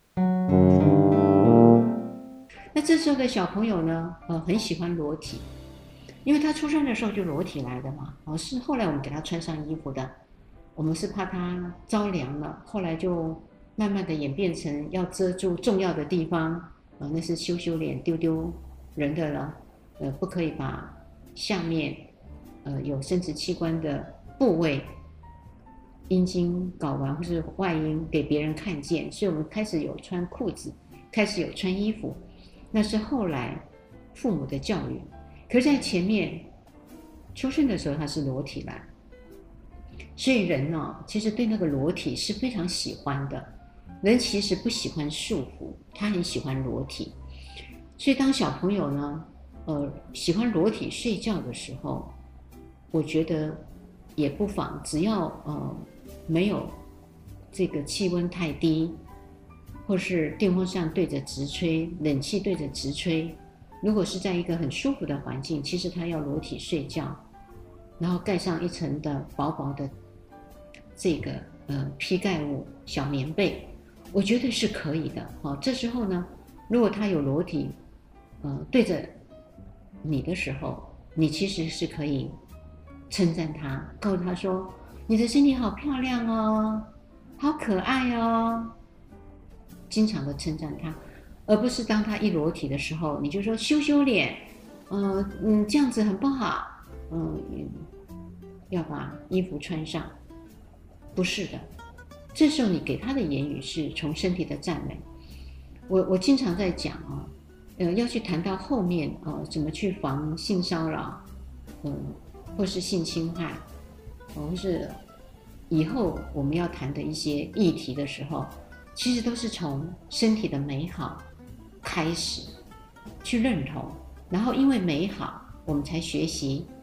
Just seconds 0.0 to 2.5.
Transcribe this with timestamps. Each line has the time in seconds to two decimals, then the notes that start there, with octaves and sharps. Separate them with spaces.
0.17 F#3
0.49 F#2 D3
0.80 G2 D#3
1.12 A3
1.44 A#2 G3
1.76 C4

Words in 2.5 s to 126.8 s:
那这时候的小朋友呢，呃，很喜欢裸体，因为他出生的时候就裸体来的嘛。哦，是后来我们给他穿上衣服的。我们是怕他着凉了，后来就慢慢的演变成要遮住重要的地方。呃，那是羞羞脸、丢丢人的了。呃，不可以把下面呃有生殖器官的部位。阴茎、睾丸或是外阴给别人看见，所以我们开始有穿裤子，开始有穿衣服，那是后来父母的教育。可是，在前面出生的时候，他是裸体来，所以人呢、哦，其实对那个裸体是非常喜欢的。人其实不喜欢束缚，他很喜欢裸体。所以当小朋友呢，呃，喜欢裸体睡觉的时候，我觉得也不妨，只要呃没有这个气温太低，或是电风扇对着直吹，冷气对着直吹，如果是在一个很舒服的环境，其实他要裸体睡觉，然后盖上一层的薄薄的这个呃披盖物小棉被，我觉得是可以的。好，这时候呢，如果他有裸体呃对着你的时候，你其实是可以。称赞他，告诉他说：“你的身体好漂亮哦，好可爱哦。”经常的称赞他，而不是当他一裸体的时候，你就说羞羞脸，嗯、嗯，这样子很不好，嗯，要把衣服穿上。不是的，这时候你给他的言语是从身体的赞美。我我经常在讲啊，呃，要去谈到后面啊、怎么去防性骚扰，嗯。或是性侵害，或是以后我们要谈的一些议题的时候，其实都是从身体的美好开始去认同，然后因为美好，我们才学习